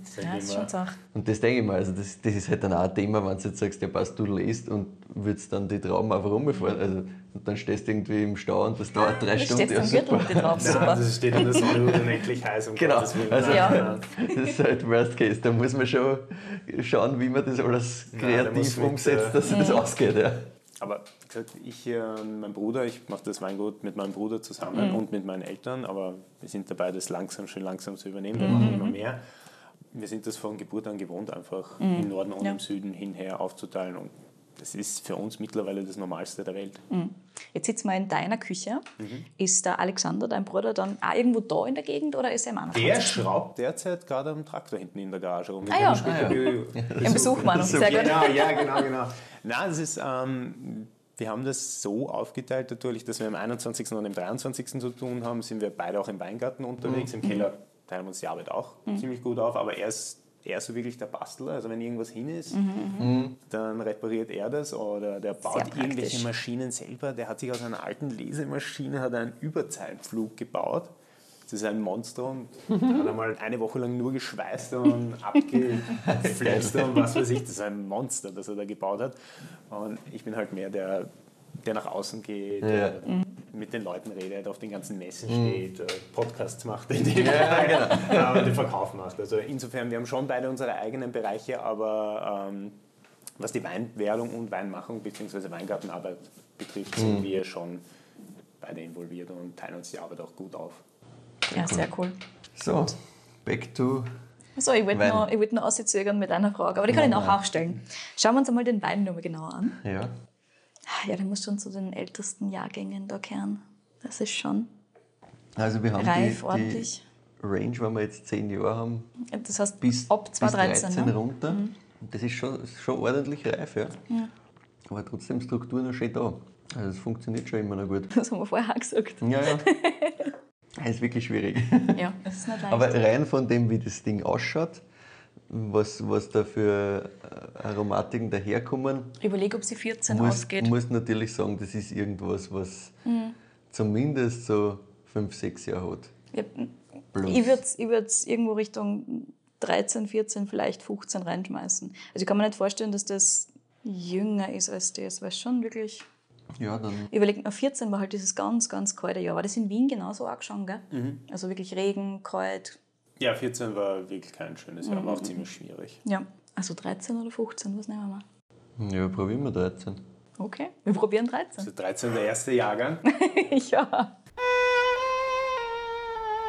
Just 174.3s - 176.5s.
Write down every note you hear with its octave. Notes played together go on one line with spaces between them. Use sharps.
B4
C5
A#4
A4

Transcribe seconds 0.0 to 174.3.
ja, ist schon Sache. Und das denke ich mal, also das, das ist halt dann auch ein Thema, wenn du jetzt sagst, ja passt, du lest und würdest dann die Trauben einfach rumfahren. Also, und dann stehst du irgendwie im Stau und das dauert drei Stunden. Gürtel und die drauf. Nein, Super. das steht in der Sonne unendlich heiß. Um Genau. Also, Ja. Nein, Das ist halt Worst Case. Da muss man schon schauen, wie man das alles Nein, kreativ mit, umsetzt, äh, dass das ausgeht. Ja. Aber wie gesagt, ich, äh, mein Bruder, ich mache das Weingut mit meinem Bruder zusammen und mit meinen Eltern, aber wir sind dabei, das langsam, schön langsam zu übernehmen. Wir machen immer mehr. Wir sind das von Geburt an gewohnt, einfach im Norden und Ja. im Süden hinher aufzuteilen. Und das ist für uns mittlerweile das Normalste der Welt. Jetzt sitzen wir in deiner Küche. Ist der Alexander, dein Bruder, dann auch irgendwo da in der Gegend oder ist er im anderen? Der schraubt derzeit gerade am Traktor hinten in der Garage rum. Ah ja. später be- Im Besuchmannung. Sehr gut. Genau, ja, genau, genau. Nein, das ist, ähm, wir haben das so aufgeteilt natürlich, dass wir am 21. und am 23. zu tun haben, sind wir beide auch im Weingarten unterwegs. Im Keller teilen wir uns die Arbeit auch ziemlich gut auf, aber er ist eher so wirklich der Bastler. Also wenn irgendwas hin ist, dann repariert er das oder der baut irgendwelche Maschinen selber. Der hat sich aus einer alten Lesemaschine hat er einen Überzeitflug gebaut. Das ist ein Monster und hat einmal eine Woche lang nur geschweißt und abgeflext und was weiß ich. Das ist ein Monster, das er da gebaut hat. Und ich bin halt mehr der, der nach außen geht, Ja. der mit den Leuten redet, auf den ganzen Messen steht, äh, Podcasts macht, in dem Ja, genau. äh, den Verkauf macht. Also insofern, wir haben schon beide unsere eigenen Bereiche, aber ähm, was die Weinwerdung und Weinmachung bzw. Weingartenarbeit betrifft, sind wir schon beide involviert und teilen uns die Arbeit auch gut auf. Ja, sehr cool. So, back to. So, ich wollte noch, ich wollte noch auszögern mit einer Frage, aber die kann ich nachher auch stellen. Schauen wir uns einmal den Wein nochmal genauer an. Ja. Ja, der muss schon zu den ältesten Jahrgängen da kehren. Das ist schon Also, wir haben reif, die, ordentlich. die Range, wenn wir jetzt zehn Jahre haben, Das heißt, bis, ab bis 2013. 13 ne? runter. Und Das ist schon, schon ordentlich reif, ja. Aber trotzdem Struktur noch schön da. Also, es funktioniert schon immer noch gut. Das haben wir vorher auch gesagt. Ja, ja. Es ist wirklich schwierig. Ja, das ist nicht leicht. Aber rein von dem, wie das Ding ausschaut, was, was da für äh, Aromatiken daherkommen, ich überlege, ob sie 14 muss, ausgeht. muss natürlich sagen, das ist irgendwas, was zumindest so fünf, sechs Jahre hat. Ja, ich würde es ich würd's irgendwo Richtung 13, 14, vielleicht 15 reinschmeißen. Also ich kann mir nicht vorstellen, dass das jünger ist als das, weil schon wirklich... Ja, dann Überlegt mal, 14 war halt dieses ganz, ganz kalte Jahr. War das in Wien genauso auch schon, gell? Also wirklich Regen, kalt. Ja, 14 war wirklich kein schönes Jahr, war auch ziemlich schwierig. Ja, also 13 oder 15, was nehmen wir mal? ja, probieren wir 13. Okay, wir probieren 13. Also 13 der erste Jahrgang. ja.